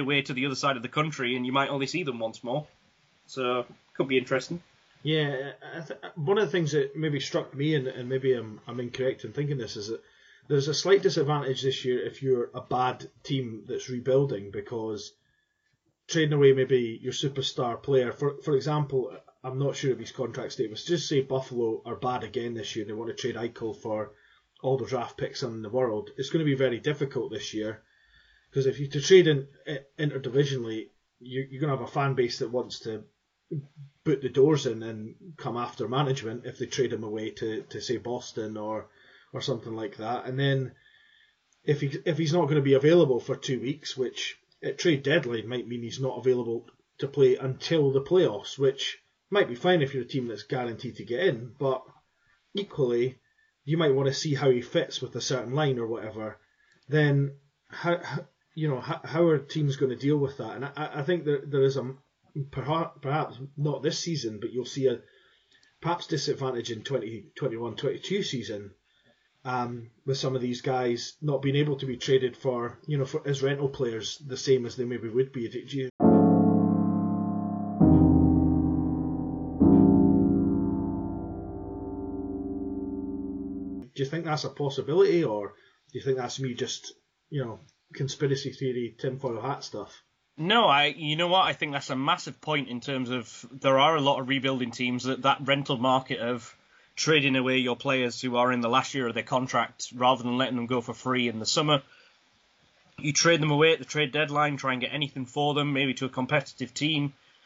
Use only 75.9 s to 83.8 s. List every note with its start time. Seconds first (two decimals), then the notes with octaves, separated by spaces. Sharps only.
76.00 G#2 F3 A3 C#4 F4
77.80 E1 E2 C3 D#3
79.60 A1 G2 E3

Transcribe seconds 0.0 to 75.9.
away to the other side of the country and you might only see them once more. So, could be interesting. Yeah, th- one of the things that maybe struck me, and, and maybe I'm, I'm incorrect in thinking this, is that there's a slight disadvantage this year if you're a bad team that's rebuilding because trading away maybe your superstar player. For for example, I'm not sure of his contract status. Just say Buffalo are bad again this year. And they want to trade Eichel for all the draft picks in the world. It's going to be very difficult this year because if you to trade in, eh, interdivisionally, you, you're going to have a fan base that wants to boot the doors in and come after management if they trade him away to, to say Boston or or something like that. And then if he if he's not going to be available for two weeks, which at trade deadline might mean he's not available to play until the playoffs, which might be fine if you're a team that's guaranteed to get in, but equally you might want to see how he fits with a certain line or whatever. Then how, how you know how, how are teams going to deal with that? And I, I think there there is a perhaps, perhaps not this season, but you'll see a perhaps disadvantage in 2021-22 season um, with some of these guys not being able to be traded for, you know, for, as rental players the same as they maybe would be. Do you,